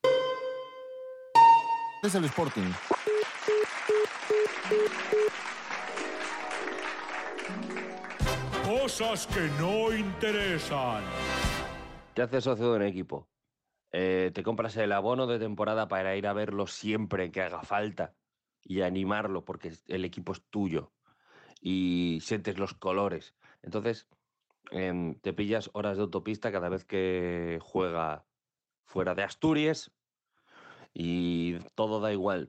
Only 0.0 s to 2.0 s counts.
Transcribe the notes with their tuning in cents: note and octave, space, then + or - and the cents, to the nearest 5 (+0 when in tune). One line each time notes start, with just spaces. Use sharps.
C5 -20
A#5 -25